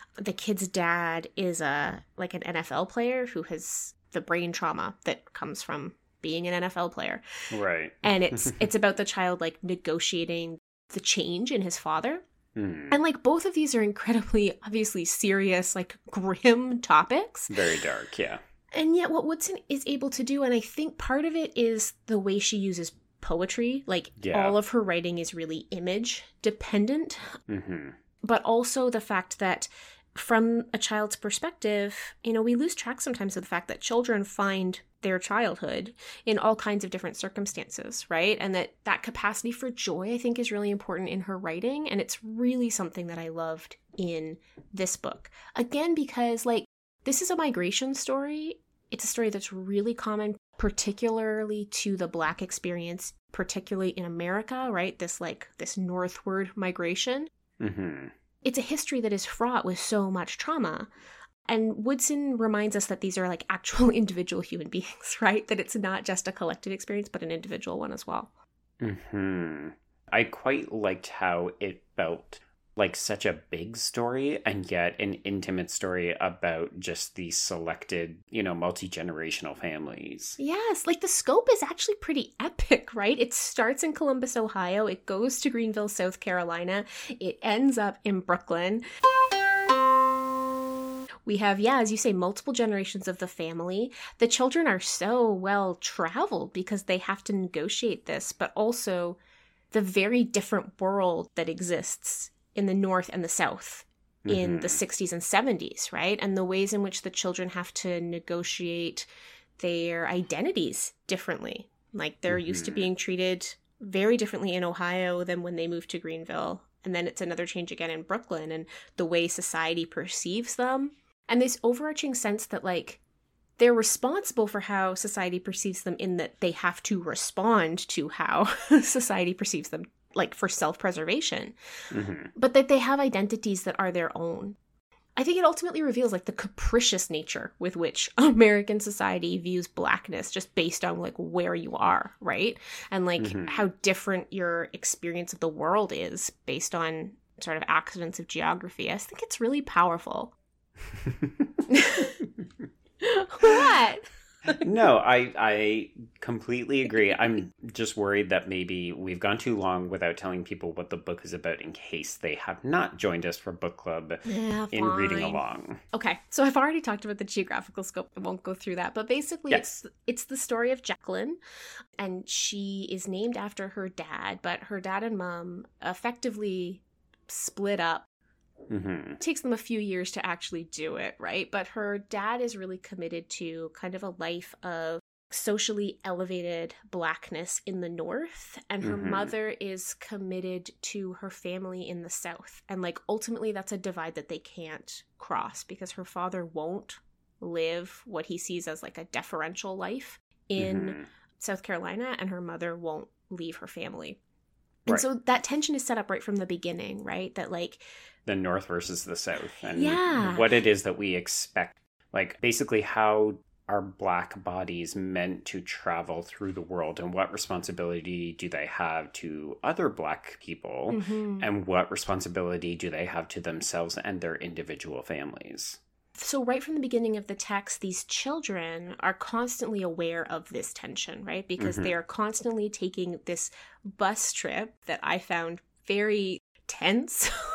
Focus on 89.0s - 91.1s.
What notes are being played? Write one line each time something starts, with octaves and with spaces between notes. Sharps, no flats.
C5
G4
C4